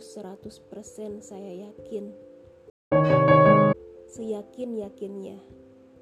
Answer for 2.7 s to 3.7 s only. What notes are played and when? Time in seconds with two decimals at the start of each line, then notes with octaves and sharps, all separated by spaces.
2.91 D#3 C#5
3.10 C3 C#5
3.28 D#3 C#5
3.46 G#3 C#5